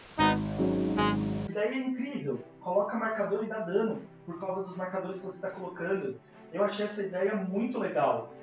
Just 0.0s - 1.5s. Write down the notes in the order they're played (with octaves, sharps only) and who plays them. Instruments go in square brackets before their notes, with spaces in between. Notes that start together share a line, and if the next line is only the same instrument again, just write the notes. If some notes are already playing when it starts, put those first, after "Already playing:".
[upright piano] G#1 [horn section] B3 D#4
[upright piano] G#2 F#3 C#4
[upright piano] G#1 [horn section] G#3